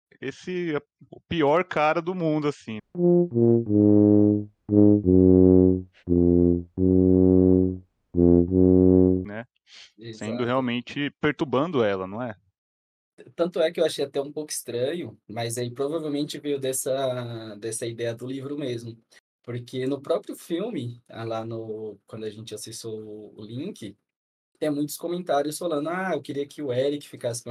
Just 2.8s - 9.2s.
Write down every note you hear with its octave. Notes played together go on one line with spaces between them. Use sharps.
F3
A#2
G#2
G#2
F#2
F2
F#2
F2
F#2